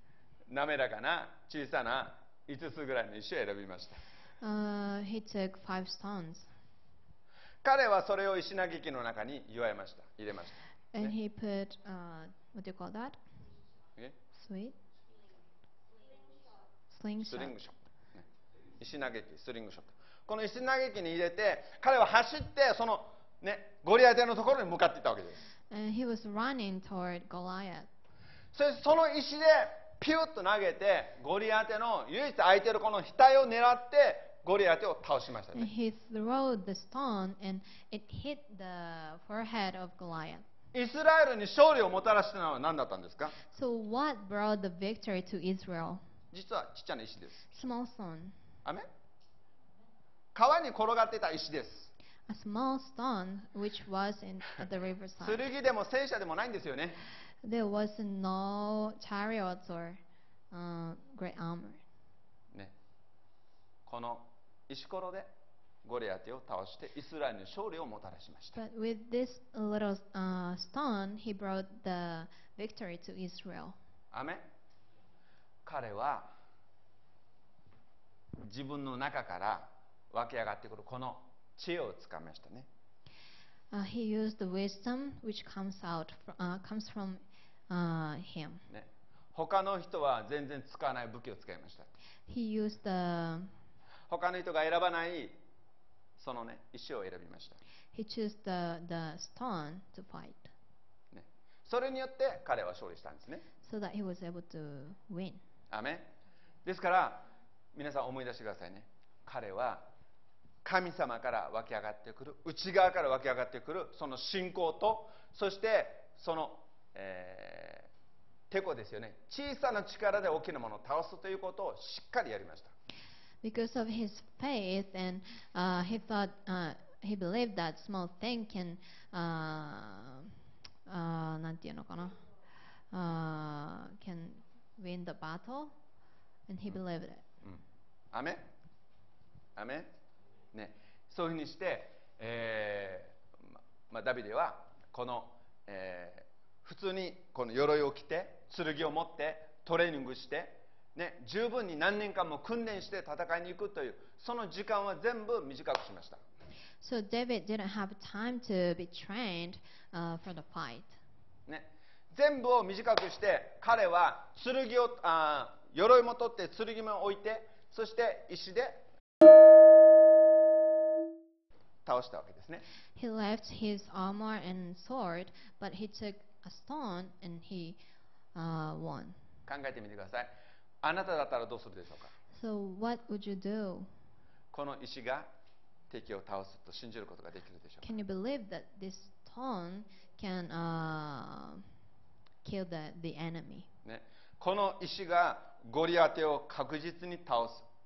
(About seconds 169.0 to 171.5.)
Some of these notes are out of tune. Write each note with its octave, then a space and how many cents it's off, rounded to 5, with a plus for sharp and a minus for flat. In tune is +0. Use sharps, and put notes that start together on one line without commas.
E4 +0 D#5 +0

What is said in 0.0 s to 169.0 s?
滑らかな小さな5つぐらいの石を選びました Uh, he took five stones 彼はそれを石嘆きの中に祝いました入れまし た and he put uh, what do you call that? Okay? Sweet スリン slingshot. グショット、ね、石投げ機スリングショットこの石投げ機に入れて彼は走ってその、ね、ゴリアテのところに向かっていったわけです And he was running toward Goliath. それその石でピュッと投げてゴリアテの唯一空いてるこの額を狙って ゴリアテを倒しましたね he threw the stone and it hit the forehead of Goliath. イスラエルに勝利をもたらしたのは何だったんですか？So what brought the victory to Israel? 実はちっちゃな石です Small stone. アメ川に転がっていた石です A small stone which was in the riverside. 剣でも戦車でもないんですよね There was no chariots or uh, great armor. ねこの石ころで ゴリアテを倒してイスラエルに勝利をもたらしました But with this little uh, stone, he brought the victory to Israel. アメ彼は自分の中から湧き上がってくるこの知恵をつかみましたね Uh, he used the wisdom which comes out fr- uh, comes from uh, him. ね他の人は全然使わない武器を使いました He used the 他の人が選ばないそのね石を選びました、he chose the the stone to fight, ね、それによって彼は勝利したんですね so that he was able to win. アメンですから皆さん思い出してくださいね彼は神様から湧き上がってくる内側から湧き上がってくるその信仰とそしてその、えーテコですよね小さな力で大きなものを倒すということをしっかりやりました Because of his faith, and uh, he thought uh, he believed that small thing can uh, uh, なんていうのかな uh, can win the battle, and he believed it. うんアメンアメンね。そういうふうにして、えーままあ、ダビデはこの、えー普通にこの鎧を着て剣を持ってトレーニングして、ね、十分に何年間も訓練して戦いに行くというその時間は全部短くしました。So David didn't have time to be trained uh, for the fight. ね、全部を短くして彼は剣をあー鎧も取って剣も置いてそして石で